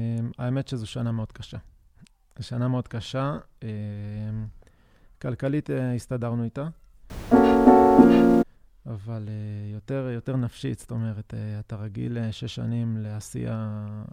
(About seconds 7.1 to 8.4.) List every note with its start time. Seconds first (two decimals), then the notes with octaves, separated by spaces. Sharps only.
7.31 A#3 C#4 F#4 A4
7.65 A#3 C#4 F#4 A4
7.97 F3 A#3 C#4